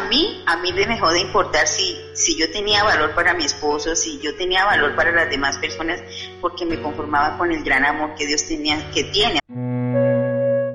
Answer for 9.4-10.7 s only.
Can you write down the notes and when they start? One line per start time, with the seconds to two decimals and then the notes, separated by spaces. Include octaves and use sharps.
9.52 B2
9.93 C#5